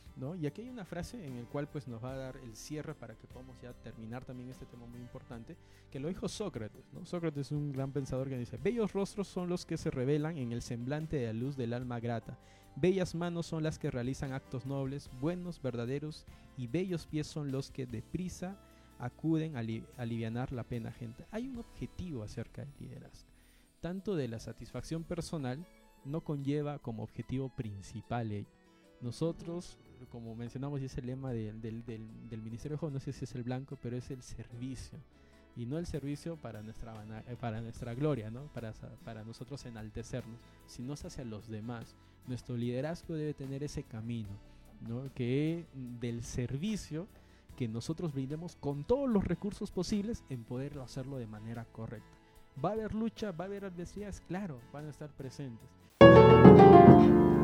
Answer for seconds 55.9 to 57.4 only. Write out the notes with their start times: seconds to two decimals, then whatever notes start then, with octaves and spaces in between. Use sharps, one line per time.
56.01 F1 E2 B2 F#3 C#5
56.16 A4
56.30 A4
56.44 G1 F2 D3 F#3 G#4
56.59 G4
56.73 F4
56.87 D2 D3 F3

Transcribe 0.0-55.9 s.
¿no? Y aquí hay una frase en el cual pues nos va a dar el cierre para que podamos ya terminar también este tema muy importante, que lo dijo Sócrates, ¿no? Sócrates es un gran pensador que dice, bellos rostros son los que se revelan en el semblante de la luz del alma grata, bellas manos son las que realizan actos nobles, buenos, verdaderos, y bellos pies son los que deprisa acuden a ali- alivianar la pena gente. Hay un objetivo acerca del liderazgo. Tanto de la satisfacción personal no conlleva como objetivo principal. Nosotros, como mencionamos, y es el lema del, del, del- del Ministerio de Jóvenes, no sé si es el blanco, pero es el servicio. Y no el servicio para nuestra, eh, para nuestra gloria, ¿no? para, para nosotros enaltecernos, sino hacia los demás. Nuestro liderazgo debe tener ese camino, ¿no? que del servicio que nosotros brindemos con todos los recursos posibles en poderlo hacerlo de manera correcta. Va a haber lucha, va a haber adversidades, claro, van a estar presentes,